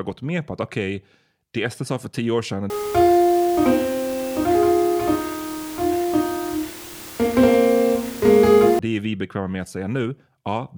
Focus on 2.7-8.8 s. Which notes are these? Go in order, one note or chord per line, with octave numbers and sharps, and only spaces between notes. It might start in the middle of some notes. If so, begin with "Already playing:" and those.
Already playing: G#4
F4
D#4
C4
D#4
F4
G#4
F4
F4
D#4
F4
D#4
A#3
C4
A#3
G#3
A#3
G#4
F4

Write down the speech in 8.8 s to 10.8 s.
det är vi bekväma med att säga nu, ja,